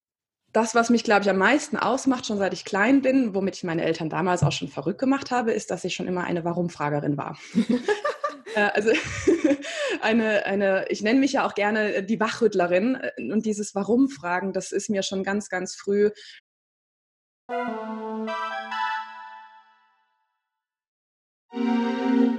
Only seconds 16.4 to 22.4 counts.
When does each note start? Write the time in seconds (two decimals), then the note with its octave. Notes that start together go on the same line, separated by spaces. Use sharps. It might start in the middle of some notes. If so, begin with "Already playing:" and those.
17.49 B3 B4 F5
17.68 A3
18.27 E5 B5 D6 E6 G6
18.51 G5 G#6
18.71 A5 B5 E6 F#6 G#6 A6
21.48 A#3 C4 G4 A#4 F#5 A#5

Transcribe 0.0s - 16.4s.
das, was mich, glaube ich, am meisten ausmacht, schon seit ich klein bin, womit ich meine Eltern damals auch schon verrückt gemacht habe, ist, dass ich schon immer eine Warum-Fragerin war. Äh, also eine, eine, ich nenne mich ja auch gerne die Wachrüttlerin. Und dieses Warum-Fragen, das ist mir schon ganz, ganz früh